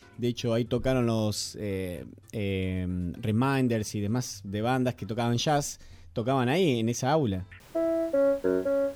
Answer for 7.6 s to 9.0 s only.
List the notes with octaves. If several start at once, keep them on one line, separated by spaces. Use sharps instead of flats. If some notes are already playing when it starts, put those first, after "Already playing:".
E4
C#4
F#2
C#4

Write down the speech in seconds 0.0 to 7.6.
de hecho, ahí tocaron los eh, eh, Reminders y demás de bandas que tocaban jazz, tocaban ahí en esa aula.